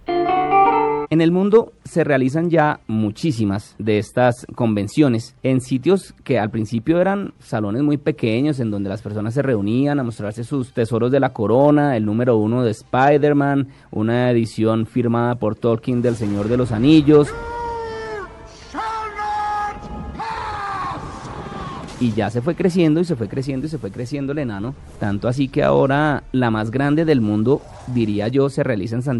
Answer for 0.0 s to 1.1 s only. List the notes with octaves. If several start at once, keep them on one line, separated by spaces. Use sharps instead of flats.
D3 F4
F4
F#4
D3
G4
D3 A#4
A4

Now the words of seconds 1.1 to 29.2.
En el mundo se realizan ya muchísimas de estas convenciones en sitios que al principio eran salones muy pequeños en donde las personas se reunían a mostrarse sus tesoros de la corona, el número uno de Spider-Man, una edición firmada por Tolkien del Señor de los Anillos. Y ya se fue creciendo y se fue creciendo y se fue creciendo el enano, tanto así que ahora la más grande del mundo, diría yo, se realiza en San